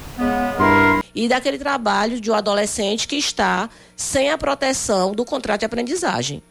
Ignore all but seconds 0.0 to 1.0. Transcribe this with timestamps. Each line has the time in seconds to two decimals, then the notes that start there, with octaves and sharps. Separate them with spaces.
0.17 C#3 G#3 B3
0.59 G2 E4 A#4 C6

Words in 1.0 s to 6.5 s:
E daquele trabalho de um adolescente que está sem a proteção do contrato de aprendizagem,